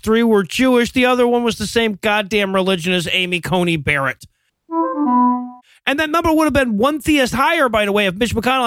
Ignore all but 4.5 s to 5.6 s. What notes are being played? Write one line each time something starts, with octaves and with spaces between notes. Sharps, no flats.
E4
C5
D4
B3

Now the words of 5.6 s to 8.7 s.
And that number would have been one theist higher, by the way, if Mitch McConnell